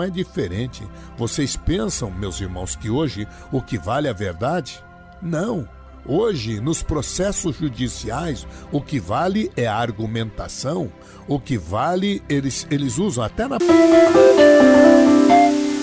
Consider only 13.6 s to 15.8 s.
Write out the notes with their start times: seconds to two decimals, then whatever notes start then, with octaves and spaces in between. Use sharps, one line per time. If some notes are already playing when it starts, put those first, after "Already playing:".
Already playing: F4
13.68 E4 E5
13.91 F4 E5
14.07 F4
14.14 G4 C5
14.37 D4 D5
14.60 C4
14.74 D4
14.84 E4
15.07 D4
15.30 D4 F5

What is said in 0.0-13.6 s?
é diferente. Vocês pensam, meus irmãos, que hoje o que vale é a verdade? Não. Hoje, nos processos judiciais, o que vale é a argumentação, o que vale, eles, eles usam, até na